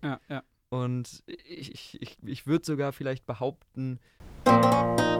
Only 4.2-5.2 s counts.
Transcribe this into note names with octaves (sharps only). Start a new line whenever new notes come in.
A#2 F3 C4
C4
C#4
D#4